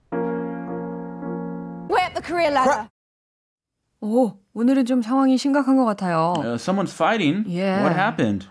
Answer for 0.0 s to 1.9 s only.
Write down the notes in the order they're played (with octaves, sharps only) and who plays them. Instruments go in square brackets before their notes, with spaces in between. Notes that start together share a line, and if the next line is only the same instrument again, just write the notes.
[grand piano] F3 A#3 C#4
F3 A#3 C#4
F3 A#3 C#4